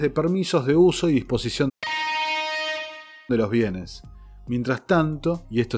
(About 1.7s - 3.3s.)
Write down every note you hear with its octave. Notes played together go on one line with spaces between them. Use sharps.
D#5 A#5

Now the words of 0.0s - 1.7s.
de permisos de uso y disposición